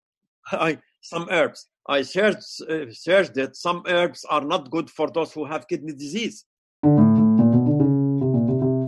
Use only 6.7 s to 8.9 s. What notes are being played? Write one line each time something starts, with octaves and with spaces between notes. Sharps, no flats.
D3
A2
A2
A#2
B2
D3
C#3
C3
A#2
C3
C3